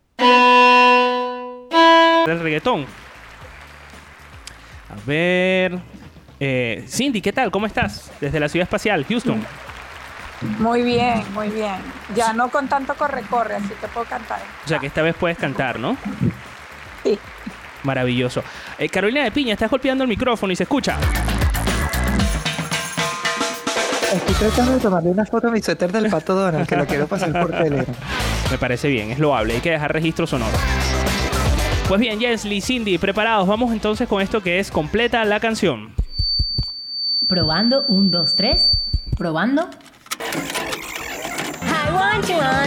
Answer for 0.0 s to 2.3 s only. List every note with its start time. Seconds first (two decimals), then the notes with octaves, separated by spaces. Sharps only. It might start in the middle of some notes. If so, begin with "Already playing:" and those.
0.20 B3
1.72 E4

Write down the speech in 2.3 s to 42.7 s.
del reggaetón. A ver. Eh, Cindy, ¿qué tal? ¿Cómo estás? Desde la ciudad espacial, Houston. Muy bien, muy bien. Ya no con tanto corre-corre, así que puedo cantar. O sea que esta vez puedes cantar, ¿no? Sí. Maravilloso. Eh, Carolina de Piña, estás golpeando el micrófono y se escucha. Estoy tratando de tomarle una foto a mi suéter del pato Donald, que lo quiero pasar por Telegram. Me parece bien, es loable. Hay que dejar registro sonoro. Pues bien, Jensly, Cindy, preparados. Vamos entonces con esto que es completa la canción. Probando, un, dos, tres. Probando. I want you on